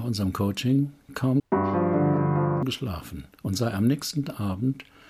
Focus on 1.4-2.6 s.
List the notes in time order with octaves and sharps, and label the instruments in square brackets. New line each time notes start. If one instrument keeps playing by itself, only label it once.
[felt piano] G2 F#4
F3
D3
D3
F3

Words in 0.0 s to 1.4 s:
unserem Coaching kaum